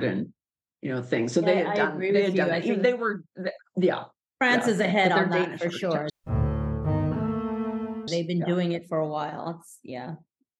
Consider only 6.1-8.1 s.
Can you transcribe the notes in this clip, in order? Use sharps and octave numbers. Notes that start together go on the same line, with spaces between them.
D2 A2
G1 D#3
A3 A#3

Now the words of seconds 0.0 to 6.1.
and you know things so they Yeah, had I done they had done you. I that. they were yeah France Yeah. is ahead on that for sure.